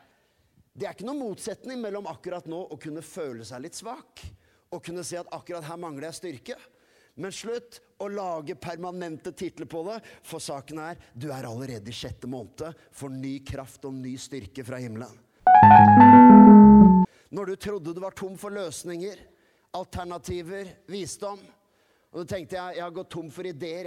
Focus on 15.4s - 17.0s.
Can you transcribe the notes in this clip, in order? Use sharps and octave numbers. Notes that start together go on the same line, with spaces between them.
F#5
G#5
G#2 A5
F#5
G#5
G#2
G#5
B3 A5
B3
G#3
G#3
C#2
F#3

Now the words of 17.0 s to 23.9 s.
Når du trodde du var tom for løsninger, alternativer, visdom, og da tenkte jeg jeg har gått tom for ideer.